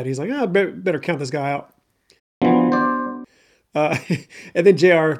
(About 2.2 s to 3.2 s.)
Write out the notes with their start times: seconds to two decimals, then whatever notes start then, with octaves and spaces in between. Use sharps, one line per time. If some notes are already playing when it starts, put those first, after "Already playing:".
2.42 E3 F3 B3 D4 F#4
2.72 C5 D5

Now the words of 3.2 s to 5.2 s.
Uh, and then Jr.